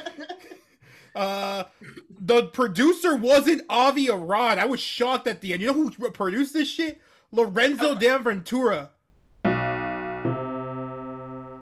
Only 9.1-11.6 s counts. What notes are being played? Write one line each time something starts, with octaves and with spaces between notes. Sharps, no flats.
B1 F#4
C3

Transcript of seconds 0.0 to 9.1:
Uh, the producer wasn't Avi Arad. I was shocked at the end. You know who produced this shit? Lorenzo D'Aventura.